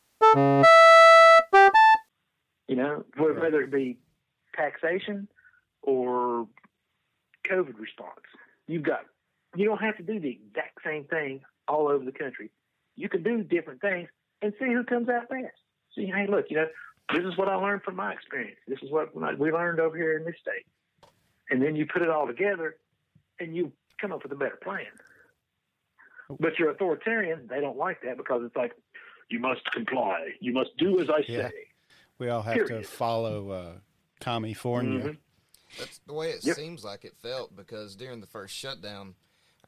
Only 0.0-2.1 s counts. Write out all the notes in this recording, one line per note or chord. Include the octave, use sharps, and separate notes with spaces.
A4
C#3
E5
G4
A5